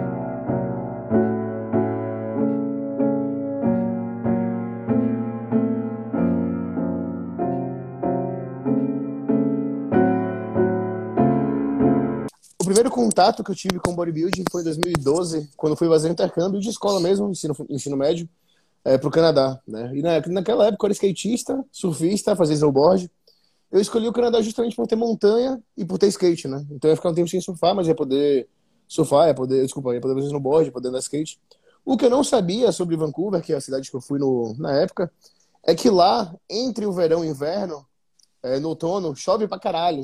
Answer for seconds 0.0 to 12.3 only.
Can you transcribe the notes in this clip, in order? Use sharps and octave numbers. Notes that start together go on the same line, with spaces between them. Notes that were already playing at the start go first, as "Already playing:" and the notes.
Already playing: C2 A#2 F#3 A#3
C2 A#2 F#3 A#3
A2 A3 C#4 F#4
A2 A3 C#4 F#4
C#3 A3 C#4
C#3 A3 C#4
A#2 F#3 A#3
A#2 F#3 A#3
A#2 A3 C4
A#2 A3 C4
F#2 F3 A#3
F#2 F3 A#3
C3 F#3 C4 F4
C3 F#3 C4 F4
C#3 A3 C4
C#3 A3 C4
A2 F#3 C4 F#4
A2 F#3 C4 F#4
C#2 C#3 A3 C4 F4
C#2 C#3 A3 C4 F4